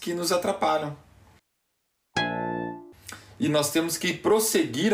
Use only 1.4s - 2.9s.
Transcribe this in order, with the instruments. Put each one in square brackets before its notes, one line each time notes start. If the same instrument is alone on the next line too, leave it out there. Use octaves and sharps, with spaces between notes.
[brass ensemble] A#1 A5 [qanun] D4 F4 E5 [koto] G#5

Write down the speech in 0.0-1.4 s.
que nos atrapalham.